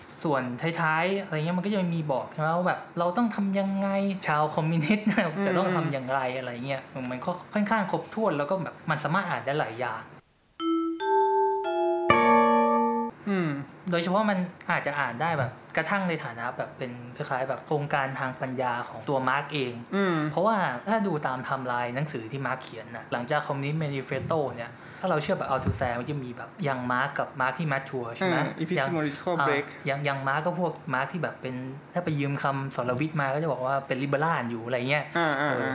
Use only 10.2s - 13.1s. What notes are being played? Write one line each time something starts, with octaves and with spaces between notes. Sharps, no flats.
E4
G4 A5
F4 E5 G#5
A#3 A#4 C#5 D5 A5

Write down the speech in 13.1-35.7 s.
อืมโดยเฉพาะมันอาจจะอ่านได้แบบ กระทั่งในฐานะแบบเป็นคล้ายๆแบบโครงการทางปัญญาของตัวมาร์กซ์เองอืมเพราะว่า ถ้าดูตามไทม์ไลน์หนังสือที่มาร์กซ์เขียนนะหลังจาก Communist Manifesto เนี่ยถ้าเราเชื่อแบบอัลธูแซร์มันจะมีแบบ young Marx กับ Marx ที่ mature ใช่ไหมอ่า epistemological อ่า break young young Marx ก็พวก Marx ที่แบบเป็น ถ้าไปยืมคำสรวิทย์มาก็จะบอกว่าเป็น liberal อยู่อะไรเงี้ย